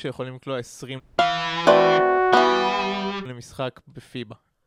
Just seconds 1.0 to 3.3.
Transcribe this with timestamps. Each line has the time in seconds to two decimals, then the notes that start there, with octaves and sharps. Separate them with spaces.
1.19 E3 F5
1.67 A3 C4 F#4 B4 D5
2.33 E3 G3 B3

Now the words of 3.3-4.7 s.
למשחק בפיבה.